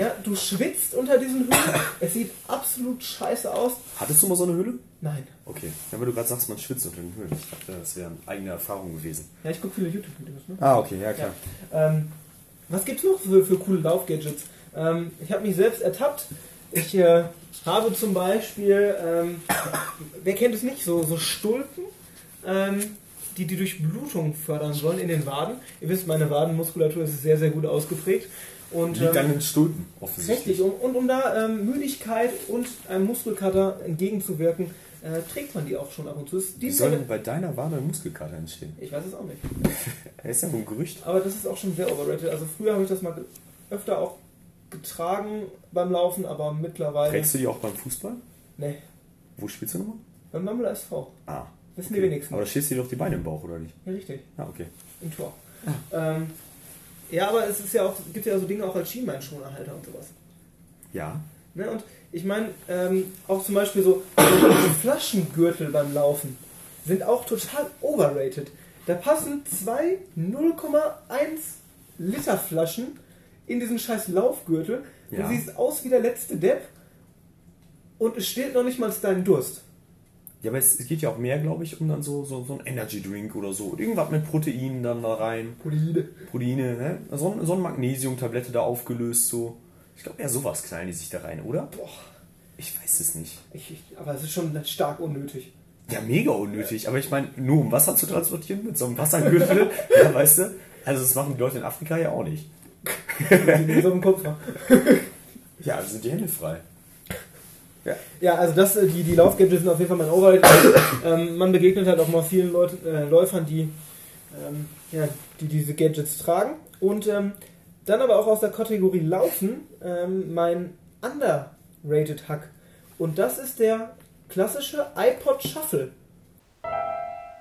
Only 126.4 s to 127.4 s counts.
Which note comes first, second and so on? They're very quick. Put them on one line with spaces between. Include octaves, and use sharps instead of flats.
E5 F5 G5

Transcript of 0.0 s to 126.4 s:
Ja, du schwitzt unter diesen Hüllen. Es sieht absolut scheiße aus. Hattest du mal so eine Hülle? Nein. Okay, ja, weil du gerade sagst, man schwitzt unter den Höhlen. Ich dachte, das wäre eine eigene Erfahrung gewesen. Ja, ich gucke viele YouTube-Videos. Ne? Ah, okay, ja klar. Ähm, was gibt's noch für, für coole Laufgadgets? Ähm, ich habe mich selbst ertappt. Ich äh, habe zum Beispiel, ähm, wer kennt es nicht, so, so Stulpen, ähm, die die Durchblutung fördern sollen in den Waden. Ihr wisst, meine Wadenmuskulatur ist sehr, sehr gut ausgeprägt. Und, Liegt ähm, an den Stulpen, offensichtlich. Richtig, um, und um da ähm, Müdigkeit und einem Muskelkater entgegenzuwirken, äh, trägt man die auch schon ab und zu. Die Wie soll denn bei deiner Wade ein Muskelkater entstehen? ich weiß es auch nicht. Das ist ja wohl ein Gerücht. Aber das ist auch schon sehr overrated. Also früher habe ich das mal öfter auch getragen beim Laufen, aber mittlerweile. Trägst du die auch beim Fußball? Nee, Wo spielst du nochmal? beim Mammel SV. Ah. Wissen die wenigsten. Aber da du dir doch die Beine im Bauch, oder nicht? Ja, richtig. Ah, okay. Im Tor. Ähm, ja, aber es ist ja auch, gibt ja so Dinge auch als Schienbeinschonerhalter und sowas. Ja. Ne? Und ich meine, ähm, auch zum Beispiel so so Flaschengürtel beim Laufen sind auch total overrated. Da passen zwei 0,1 Liter Flaschen in diesen scheiß Laufgürtel. Ja. Du siehst aus wie der letzte Depp und es steht noch nicht mal dein Durst. Ja, aber es, geht ja auch mehr, glaube ich, um dann so, so, so ein Energy Drink oder so. Irgendwas mit Proteinen dann da rein. Polide. Proteine, ne? So, ein- so eine Magnesiumtablette da aufgelöst, so. Ich glaube, eher sowas knallen die sich da rein, oder? Boah, Ich weiß es nicht. ich, ich, aber es ist schon stark unnötig. Ja, mega unnötig. Aber ich meine, nur um Wasser zu transportieren mit so einem Wassergürtel, ja, weißt du? Also das machen die Leute in Afrika ja auch nicht. So Kopf. ne? Ja, also sind die Hände frei. Ja. Ja, also das, äh, die, die Laufgadgets sind auf jeden Fall mein Overrated. ähm, man begegnet halt auch mal vielen Leuten, äh, Läufern, die, ähm, ja, die diese Gadgets tragen. Und ähm, dann aber auch aus der Kategorie Laufen ähm, mein underrated Hack. Und das ist der klassische iPod Shuffle.